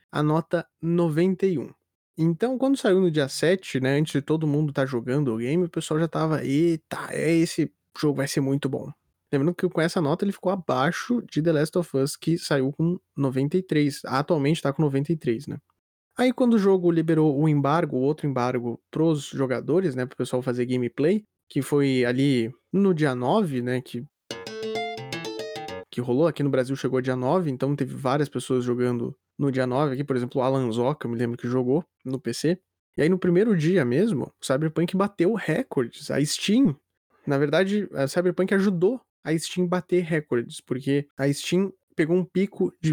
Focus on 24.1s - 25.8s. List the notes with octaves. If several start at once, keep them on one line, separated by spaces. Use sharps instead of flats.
F#2
A3
A3
F5
C3
E3
A4
D#5
D#3
F#2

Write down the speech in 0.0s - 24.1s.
a nota 91. Então, quando saiu no dia 7, né, antes de todo mundo estar tá jogando o game, o pessoal já tava, eita, é esse jogo vai ser muito bom. Lembrando que com essa nota ele ficou abaixo de The Last of Us, que saiu com 93. Atualmente tá com 93, né? Aí quando o jogo liberou o embargo, outro embargo pros jogadores, né, pro pessoal fazer gameplay, que foi ali no dia 9, né, que,